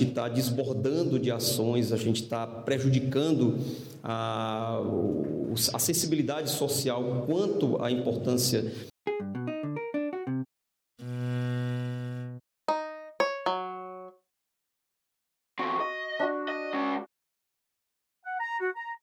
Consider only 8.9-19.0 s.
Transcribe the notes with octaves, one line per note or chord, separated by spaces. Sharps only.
G#4
G2
B2
D#4
D3
A#4
D4
F#4
C3
B2
D#4
C#5
F#3
E2 C4 F#4 C#6
D#5
D4 F#4
D#5
G#3 C#4
F#5
A#5
F#4
A#5